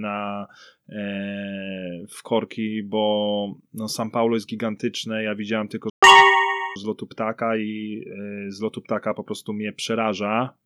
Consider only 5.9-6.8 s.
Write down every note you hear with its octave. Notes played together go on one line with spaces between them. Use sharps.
G4 A#5 B5 C#6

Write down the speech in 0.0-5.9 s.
na e, w korki, bo no, São Paulo jest gigantyczne, ja widziałem tylko